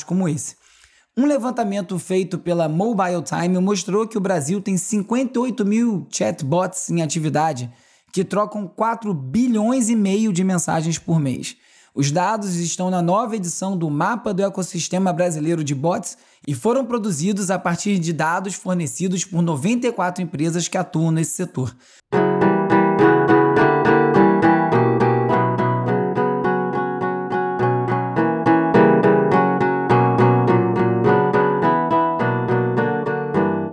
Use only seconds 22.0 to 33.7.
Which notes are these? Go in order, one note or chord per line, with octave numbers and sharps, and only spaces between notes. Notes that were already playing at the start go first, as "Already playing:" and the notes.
C#3 F#3 B3 E4
E3 G3 A#3
E3 G3 A#3
C#3 E3 B3 F#4
C#3 E3 B3 F#4
D3 A#3 E4 G4
D3 A#3 E4 G4
E3 G3 C#4 G4
E3 G3 C#4 G4
B2 A#3 C#4 G4
B2 A#3 C#4 G4
B2 F#3 B3 E4
B2 F#3 B3 E4
C#3 F#3 B3
C#3 F#3 B3
F#3 C#4 F#4
F#3 C#4 F#4
F#3 C#4 F#4
F#3 C#4 F#4
B2 F#3 C#4
B2 F#3 C#4
E3 A#3 C#4
E3 A#3 C#4
C#3 E3 G3 A#3
C#3 E3 G3 A#3
F#3 C#4 F#4
F#3 C#4 F#4
B2 F#3 A#3 C#4
B2 F#3 A#3 C#4
A#2 F#3 A#3
A#2 F#3 A#3
C#3 F#3 B3 D4
C#3 F#3 B3 D4
E3 B3 E4
E3 B3 E4
B2 F#3 A#3 D4
B2 F#3 A#3 D4
D3 A#3 D4 F#4
D3 A#3 D4 F#4
G2 E3 A#3 D4